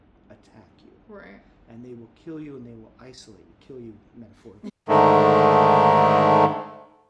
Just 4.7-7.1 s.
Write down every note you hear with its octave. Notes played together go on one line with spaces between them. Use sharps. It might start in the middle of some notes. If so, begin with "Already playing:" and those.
G#2 D3 D#3 A3